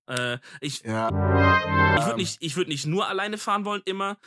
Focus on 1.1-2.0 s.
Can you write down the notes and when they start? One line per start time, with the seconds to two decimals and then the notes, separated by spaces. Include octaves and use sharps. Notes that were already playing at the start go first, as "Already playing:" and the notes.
Already playing: F#2 D3 G3
1.29 C5 D#5
1.61 F#2 D#3 G3 A4 C5